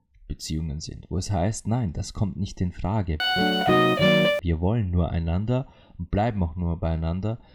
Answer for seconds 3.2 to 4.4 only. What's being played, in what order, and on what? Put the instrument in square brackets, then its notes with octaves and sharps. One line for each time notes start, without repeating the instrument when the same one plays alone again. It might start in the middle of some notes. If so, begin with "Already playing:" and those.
Already playing: [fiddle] F#5
[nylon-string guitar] F#3 A3 D4
[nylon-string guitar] C3 F#3 A#3 D#4 F#4 [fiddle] D#5
[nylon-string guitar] D#3 F#3 A#3 [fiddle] D5